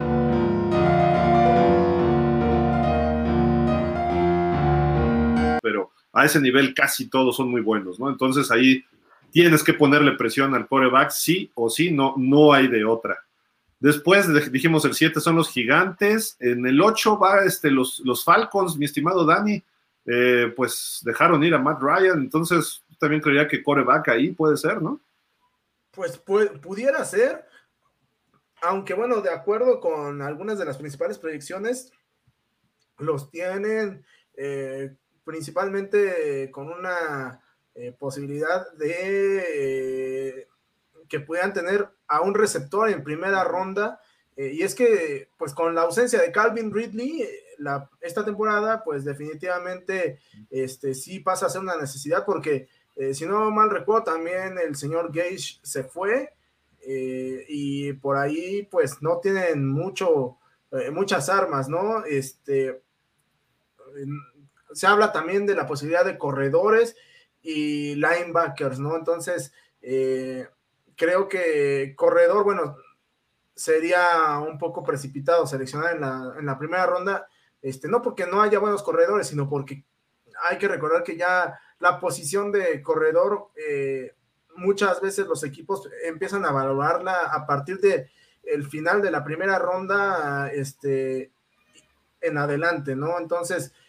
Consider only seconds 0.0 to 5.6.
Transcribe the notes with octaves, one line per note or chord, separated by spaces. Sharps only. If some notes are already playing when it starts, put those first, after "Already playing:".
Already playing: D#2 D3 F3 B4
G#2 F3
F2 D3 F3 D#5
F5
D#5
D#2 D3 F3 F5
F5
D5
B4
F#2 F3
D#2 D3 F3
D#2 D3 F3 A#4
F4
F5
D#2 D#3 D#5
D#2 D3 F3
F2 F3 D#5
F5
F2 F3 F5
D2 D3 F3
D#2 D#3
D#3 F#5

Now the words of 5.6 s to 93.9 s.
Pero a ese nivel casi todos son muy buenos, ¿no? Entonces ahí tienes que ponerle presión al coreback, sí o sí, no, no hay de otra. Después dijimos el 7 son los gigantes, en el 8 va este, los, los Falcons, mi estimado Dani, eh, pues dejaron ir a Matt Ryan, entonces también creía que coreback ahí puede ser, ¿no? Pues pudiera ser, aunque bueno, de acuerdo con algunas de las principales proyecciones, los tienen eh, principalmente con una eh, posibilidad de que puedan tener a un receptor en primera ronda. y es que, pues con la ausencia de Calvin Ridley, esta temporada, pues definitivamente este, sí pasa a ser una necesidad porque eh, si no mal recuerdo, también el señor Gage se fue eh, y por ahí pues no tienen mucho, eh, muchas armas, ¿no? Este, se habla también de la posibilidad de corredores y linebackers, ¿no? Entonces, creo que corredor, bueno, sería un poco precipitado seleccionar en la, en la primera ronda, este, no porque no haya buenos corredores, sino porque hay que recordar que ya la posición de corredor, eh, muchas veces los equipos empiezan a valorarla a partir de el final de la primera ronda este, en adelante, ¿no? Entonces,